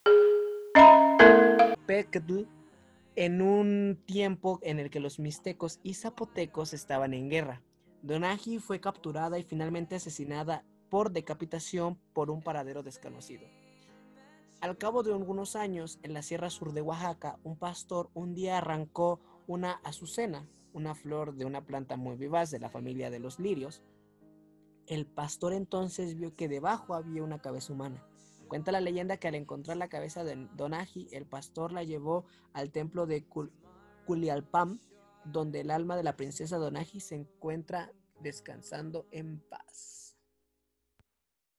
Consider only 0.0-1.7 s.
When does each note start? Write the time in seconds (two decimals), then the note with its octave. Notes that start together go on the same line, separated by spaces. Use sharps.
0.06 G#4
0.75 C#4 D#5 E5 A#5 B5
1.19 A3 B3 E4 A4 A#4 E5
1.59 F5